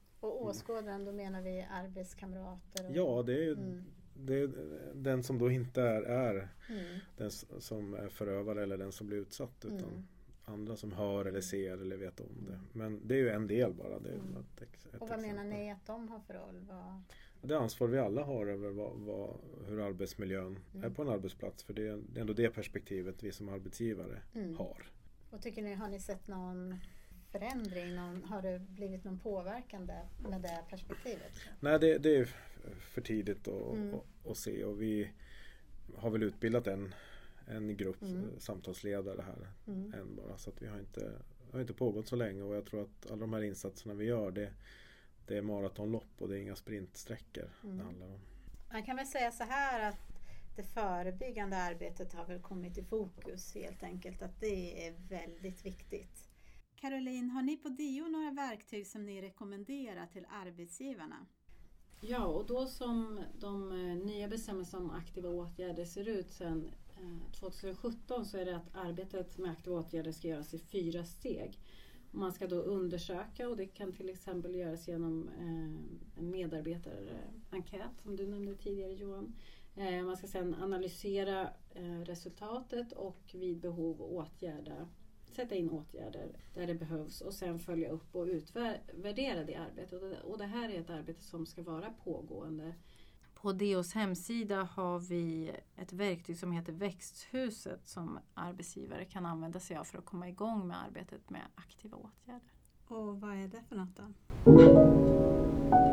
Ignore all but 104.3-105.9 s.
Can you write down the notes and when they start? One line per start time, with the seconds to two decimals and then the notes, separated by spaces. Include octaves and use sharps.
104.46 D#2 C#3 E3 A#4
104.56 B4
104.66 C#5
104.75 D#5
105.72 F#5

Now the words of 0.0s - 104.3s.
Och åskådaren, då menar vi arbetskamrater? Och... Ja, det är, mm. det är den som då inte är, är mm. den som är förövare eller den som blir utsatt. Utan mm. Andra som hör eller ser eller vet om det. Men det är ju en del bara. Det är mm. ett, ett och vad exempel. menar ni att de har för roll? Vad... Det ansvar vi alla har över vad, vad, hur arbetsmiljön är mm. på en arbetsplats. För det är, det är ändå det perspektivet vi som arbetsgivare mm. har. Och tycker ni, har ni sett någon förändring? Någon, har det blivit någon påverkande med det perspektivet? Nej, det, det är för tidigt att, mm. att, att, se och vi har väl utbildat en, en grupp mm. samtalsledare här mm. än bara så att vi har inte, har inte pågått så länge och jag tror att alla de här insatserna vi gör det, det är maratonlopp och det är inga sprintsträckor mm. det handlar om. Man kan väl säga så här att det förebyggande arbetet har väl kommit i fokus helt enkelt. Att det är väldigt viktigt. Caroline, har ni på DIO några verktyg som ni rekommenderar till arbetsgivarna? Ja, och då som de eh, nya bestämmelserna om aktiva åtgärder ser ut sedan Eh, 2017 så är det att arbetet med aktiva åtgärder ska göras i fyra steg. Man ska då undersöka och det kan till exempel göras genom eh, en medarbetarenkät som du nämnde tidigare Johan. Eh, man ska sedan analysera resultatet och vid behov åtgärda sätta in åtgärder där det behövs och sen följa upp och utvärdera det arbetet. Och det här är ett arbete som ska vara pågående. På DOs hemsida har vi ett verktyg som heter Växthuset som arbetsgivare kan använda sig av för att komma igång med arbetet med aktiva åtgärder. Och vad är det för något då?